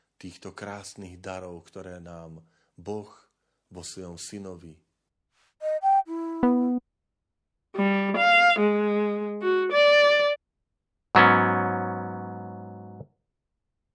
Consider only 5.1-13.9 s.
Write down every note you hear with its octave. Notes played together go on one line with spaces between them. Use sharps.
D#5
G5
E4
B3
G3
F5
G#3
F#4
D5
G#2 F#3 B3 C#4